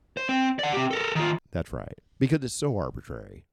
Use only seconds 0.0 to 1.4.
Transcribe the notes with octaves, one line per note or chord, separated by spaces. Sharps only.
C5
C4
D5 F#5
C4 G4
A4 A#4
D#3 F4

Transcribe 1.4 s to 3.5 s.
That's right. Because it's so arbitrary.